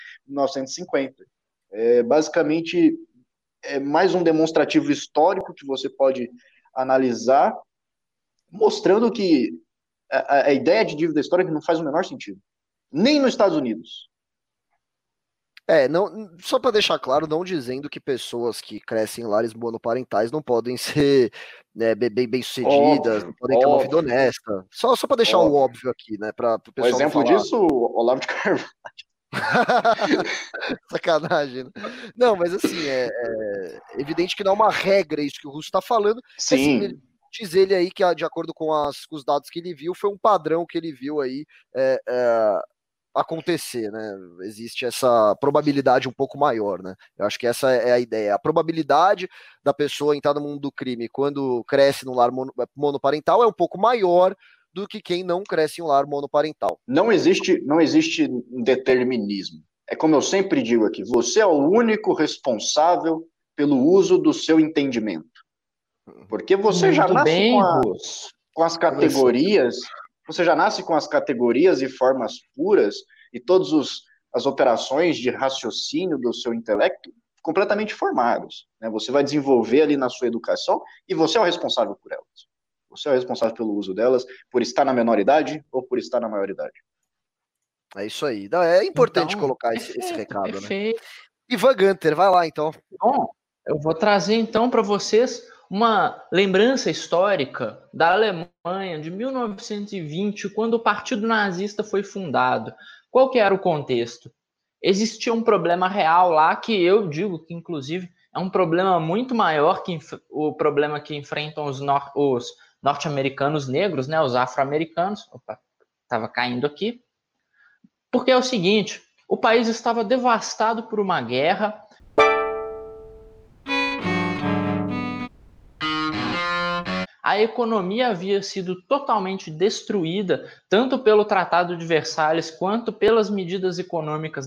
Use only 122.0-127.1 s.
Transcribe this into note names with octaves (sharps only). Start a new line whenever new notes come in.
A4 D5 E5 G5 D6
C#4 B4
G2 F3 F#4
G#2 D3 F#3
B3
D#3
G#2 B2
F3
F#2 F#3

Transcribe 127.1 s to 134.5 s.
a economia havia sido totalmente destruída, tanto pelo Tratado de Versalhes quanto pelas medidas econômicas